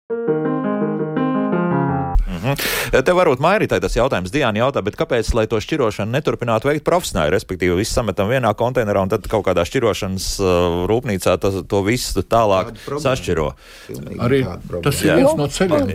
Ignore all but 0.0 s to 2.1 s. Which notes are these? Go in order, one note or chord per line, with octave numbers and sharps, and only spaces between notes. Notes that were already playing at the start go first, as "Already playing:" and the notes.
A#3
D#3
C4
G#3
D#3
D#3
C4
G#3
F3
C#3
F2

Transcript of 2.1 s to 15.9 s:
Mm -hmm. Te varbūt mairītai tas jautājums Diāna jautā, bet kāpēc, lai to šķirošanu neturpinātu veikt profesionāli, respektīvi visu sametam vienā konteinerā un tad kaut kādā šķirošanas uh, rūpnīcā tas, to visu tālāk sašķiro? Arī tas ir viens no ceļiem.